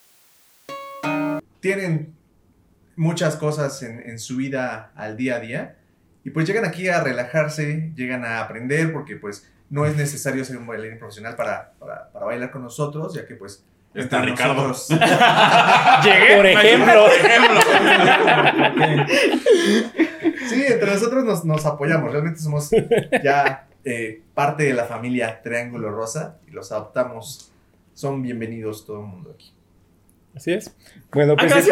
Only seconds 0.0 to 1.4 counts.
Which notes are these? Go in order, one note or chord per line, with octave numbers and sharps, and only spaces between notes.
C#5
D#3 F#3 D4 D#5